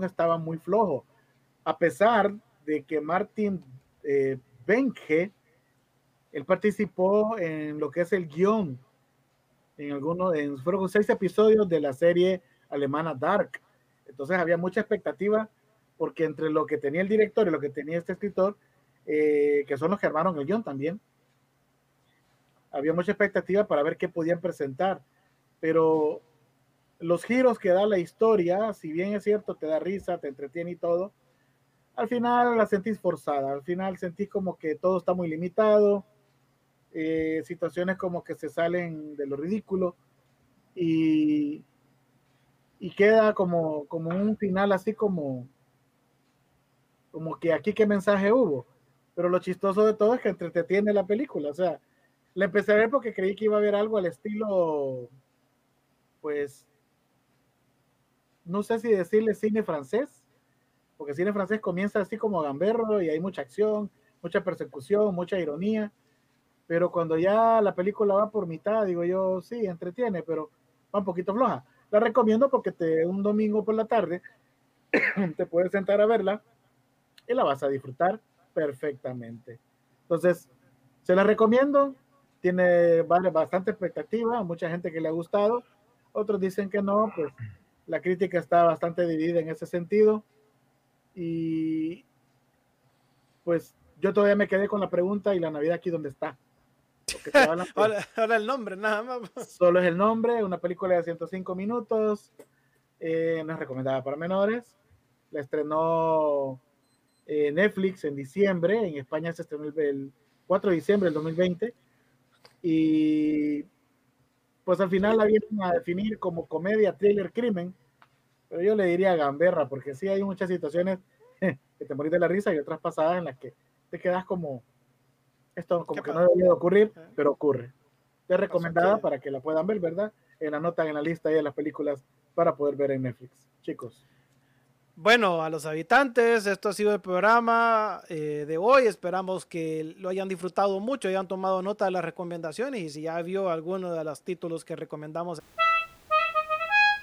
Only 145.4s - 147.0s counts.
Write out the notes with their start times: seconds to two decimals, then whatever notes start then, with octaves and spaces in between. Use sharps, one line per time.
145.58 E5
146.10 D#5
146.19 E5
146.34 D#5
146.49 D#5
146.59 E5
146.69 G#5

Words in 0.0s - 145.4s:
estaba muy flojo, a pesar de que Martin eh, él participó en lo que es el guion, en algunos, en, fueron seis episodios de la serie alemana Dark. Entonces había mucha expectativa porque entre lo que tenía el director y lo que tenía este escritor, eh, que son los que armaron el guion también, había mucha expectativa para ver qué podían presentar. Pero los giros que da la historia, si bien es cierto, te da risa, te entretiene y todo, al final la sentís forzada, al final sentís como que todo está muy limitado, eh, situaciones como que se salen de lo ridículo y, y queda como, como un final así como, como que aquí qué mensaje hubo. Pero lo chistoso de todo es que entretiene la película. O sea, la empecé a ver porque creí que iba a haber algo al estilo, pues, no sé si decirle cine francés, porque cine francés comienza así como gamberro y hay mucha acción, mucha persecución, mucha ironía pero cuando ya la película va por mitad, digo yo, sí, entretiene, pero va un poquito floja. La recomiendo porque te, un domingo por la tarde te puedes sentar a verla y la vas a disfrutar perfectamente. Entonces, se la recomiendo, tiene bastante expectativa, mucha gente que le ha gustado, otros dicen que no, pues la crítica está bastante dividida en ese sentido y pues yo todavía me quedé con la pregunta y la Navidad aquí donde está. ahora, el nombre, nada más. Solo es el nombre, una película de 105 minutos, eh, no es recomendada para menores. La estrenó eh, Netflix en diciembre, en España se estrenó el, 4 de diciembre del 2020. Y pues al final la vienen a definir como comedia, thriller, crimen, pero yo le diría gamberra, porque sí hay muchas situaciones que te morís de la risa y otras pasadas en las que te quedas como, esto como que no debería ocurrir, pero ocurre. Es recomendada para que la puedan ver, ¿verdad? En la nota en la lista de las películas para poder ver en Netflix. Chicos. Bueno, a los habitantes, esto ha sido el programa eh, de hoy. Esperamos que lo hayan disfrutado mucho, hayan tomado nota de las recomendaciones y si ya vio alguno de los títulos que recomendamos